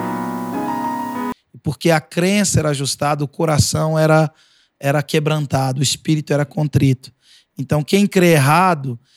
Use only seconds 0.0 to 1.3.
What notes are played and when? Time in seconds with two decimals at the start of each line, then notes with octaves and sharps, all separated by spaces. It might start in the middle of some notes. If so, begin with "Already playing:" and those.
Already playing: A#2 F#3 B3 D#4 A#5
0.52 C#3 G#3 B3 D#4 G#5
0.68 A#5
0.84 A#5
0.99 A#5
1.15 G#3 B3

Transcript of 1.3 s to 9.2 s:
E porque a crença era ajustada, o coração era, era quebrantado, o espírito era contrito. Então, quem crê errado